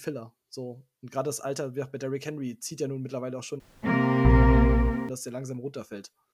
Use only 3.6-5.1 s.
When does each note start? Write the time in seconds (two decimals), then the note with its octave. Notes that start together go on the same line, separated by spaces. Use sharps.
3.83 C3 A#3 A#4
4.25 A#1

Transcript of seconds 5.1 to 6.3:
dass der langsam runterfällt.